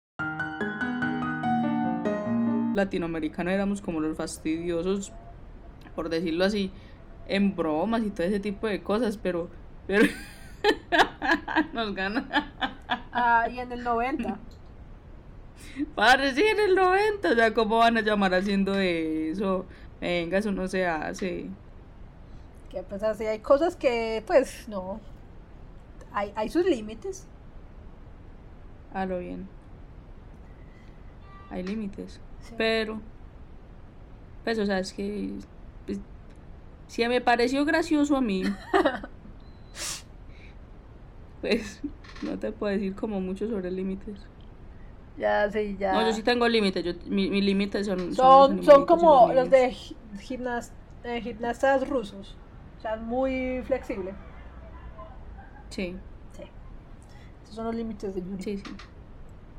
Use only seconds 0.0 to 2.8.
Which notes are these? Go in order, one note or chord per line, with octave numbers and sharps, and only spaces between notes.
D#3 F6
D#3 F#6
G#3 G#6
B3 F#6
D#3 F#6
D#3 D#6
A#2 F#5
D4
F3
G#3 D#5
A#2
D4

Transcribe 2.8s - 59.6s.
latinoamericanos éramos como los fastidiosos por decirlo así en bromas y todo ese tipo de cosas pero pero nos gana Ah, y en el 90. padre sí en el 90 o sea cómo van a llamar haciendo eso venga eso no se hace Que pues así hay cosas que, pues, no. Hay, hay sus límites. a lo bien hay límites Sí. pero pues o sea es que pues, si me pareció gracioso a mí pues no te puedo decir como mucho sobre límites Ya, sí, ya. no yo sí tengo límites yo mi, mis límites son son, son como los de niños. gi- gimnas- eh, gimnastas rusos. O sea, muy flexible. Sí Sí. Estos son los límites de Yuri. sí sí